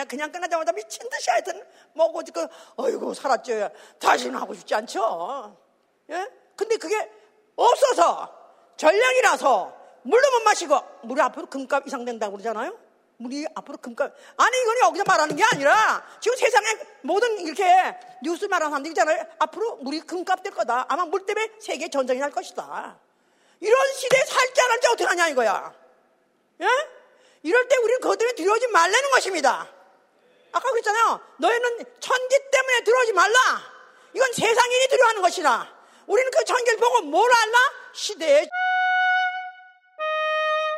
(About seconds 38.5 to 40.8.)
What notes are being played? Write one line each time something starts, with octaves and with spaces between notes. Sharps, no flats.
F#5
D#5